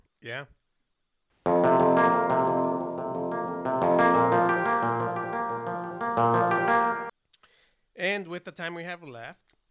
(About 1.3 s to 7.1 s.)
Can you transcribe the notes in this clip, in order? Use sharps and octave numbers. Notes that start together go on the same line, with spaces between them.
F2
C3
F2
A#3
F2
C3
F2
A#3
F2
C3
F2
A#3
F2
C3
F2
A#3
A#2
F3
G4
A#3
A#2
F3
G4
A#3
A#2
F3
G4
A#3
A#2
F3
G4
A#3